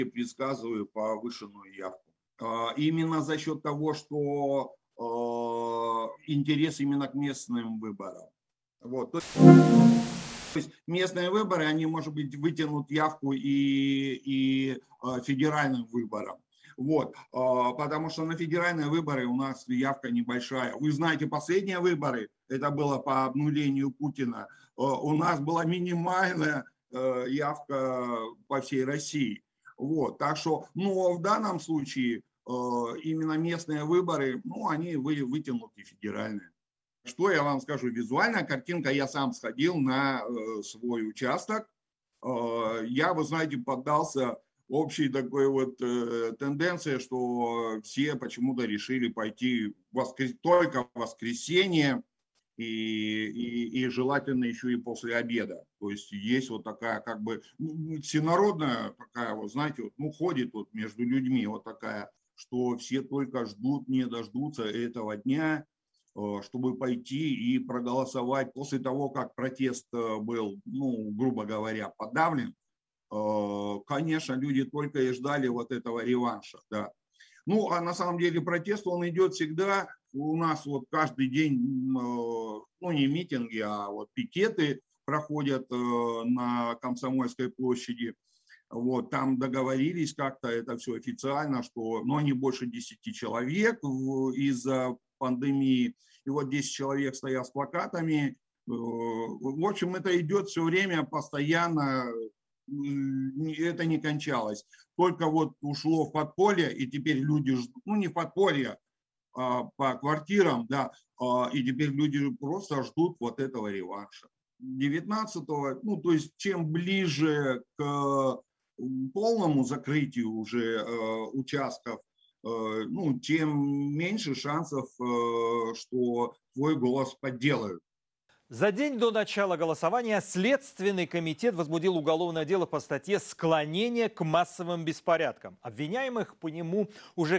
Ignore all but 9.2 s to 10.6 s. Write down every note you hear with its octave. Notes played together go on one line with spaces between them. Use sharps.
D#3 G3 C4 F4
D3 F3 A#3